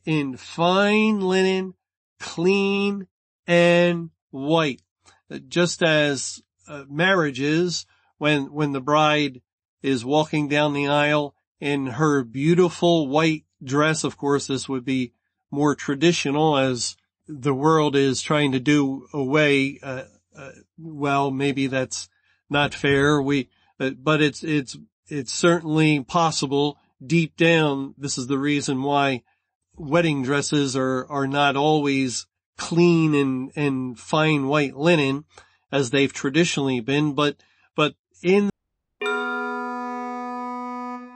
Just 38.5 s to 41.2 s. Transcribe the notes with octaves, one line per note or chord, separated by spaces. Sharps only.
B3 G#4 F6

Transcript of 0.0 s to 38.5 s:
in fine linen, clean and white. Just as uh, is when, when the bride is walking down the aisle in her beautiful white dress. Of course, this would be more traditional as the world is trying to do away. Uh, uh, well, maybe that's not fair. We, uh, but it's, it's, it's certainly possible deep down. This is the reason why wedding dresses are, are not always clean and, and fine white linen as they've traditionally been, but, but in